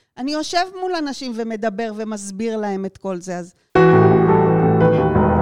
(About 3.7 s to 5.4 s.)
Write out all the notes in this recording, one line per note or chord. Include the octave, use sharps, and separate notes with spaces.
E3 F#4
A2
G4
A1
G3 A4
E3
A2
D#3 B4
D#2
E1